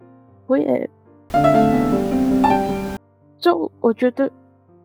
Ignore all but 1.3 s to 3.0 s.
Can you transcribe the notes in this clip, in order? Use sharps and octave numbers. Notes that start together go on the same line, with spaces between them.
D3 F5
E5
A3 F5
E2
G3
C4
G3
A5
G3 G5
G3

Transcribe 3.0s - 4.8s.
就我觉得